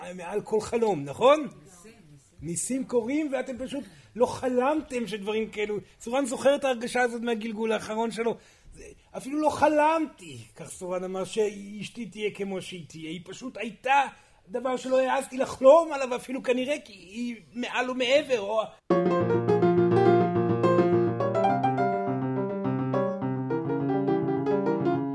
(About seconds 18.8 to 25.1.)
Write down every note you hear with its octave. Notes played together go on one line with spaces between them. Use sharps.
F3 C#5
F3
C5
A#2
A#4
A#2
F3 G#4
F3 F4
A#2 F4
A#2
G4
F3 F4
F3
A#2
A#2
F3 C5
F3
A#2
A#2
G3 C#5
G3 E5
G5
C3 F5
C3 G5
G3 F5
G3
C3
C3
G3
G3
C3
C3
G3 C#5
G3
C3
C3
E3 A#4
C#3 A#4
C#3
G4
G3
E3 G4
C#3
G4
C#3
G#4
G3
E3 A#4
C#3
F4
C#3